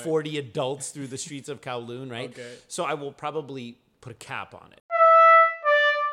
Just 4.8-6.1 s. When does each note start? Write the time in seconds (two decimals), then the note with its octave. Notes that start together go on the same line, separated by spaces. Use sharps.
4.92 E5
5.65 D5